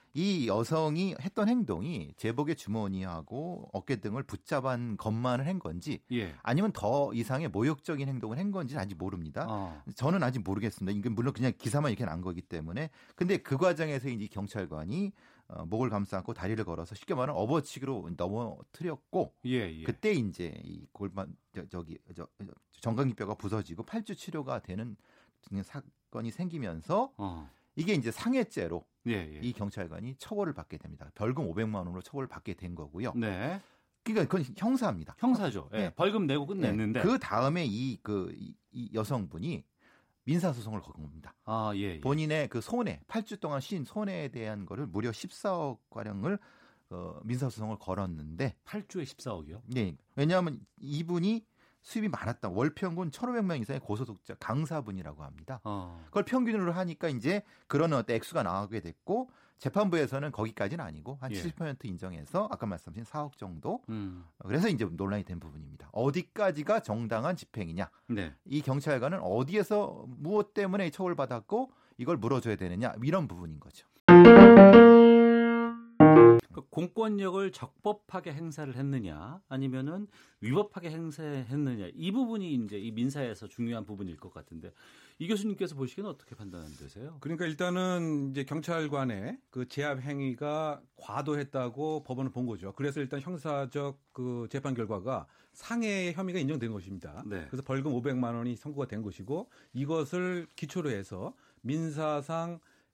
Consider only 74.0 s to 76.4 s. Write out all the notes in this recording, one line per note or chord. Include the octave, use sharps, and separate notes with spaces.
F3
A#3
G3
A#3
G3
A#3
D#3
A#2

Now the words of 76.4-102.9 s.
그 공권력을 적법하게 행사를 했느냐 아니면은 위법하게 행사했느냐 이 부분이 이제 이 민사에서 중요한 부분일 것 같은데 이 교수님께서 보시기에는 어떻게 판단되세요? 그러니까 일단은 이제 경찰관의 그 제압 행위가 과도했다고 법원은 본 거죠. 그래서 일단 형사적 그 재판 결과가 상해의 혐의가 인정된 것입니다. 네. 그래서 벌금 500만 원이 선고가 된 것이고 이것을 기초로 해서 민사상 예,